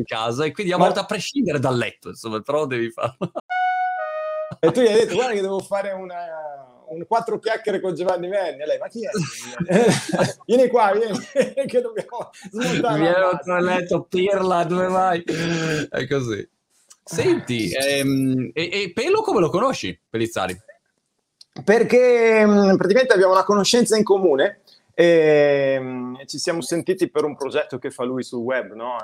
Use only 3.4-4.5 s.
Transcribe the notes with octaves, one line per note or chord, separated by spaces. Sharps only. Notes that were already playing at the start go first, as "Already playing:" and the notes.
F#5
D#5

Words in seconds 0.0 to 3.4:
in casa e quindi a volte Ma... a prescindere dal letto, insomma, però devi farlo.